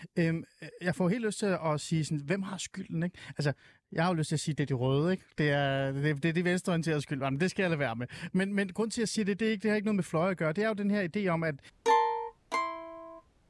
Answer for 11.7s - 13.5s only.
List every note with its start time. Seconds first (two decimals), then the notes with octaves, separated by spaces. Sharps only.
11.86 A#4 A5 C6
12.52 E4 C6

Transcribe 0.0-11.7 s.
Øh, jeg får helt lyst til at sige, sådan, hvem har skylden? Ikke? Altså, jeg har jo lyst til at sige, at det er de røde, ikke? Det er det, det, er de venstreorienterede skyld. Men det skal jeg lade være med. Men, men grund til at sige det, det, er ikke, det har ikke noget med fløje at gøre. Det er jo den her idé om, at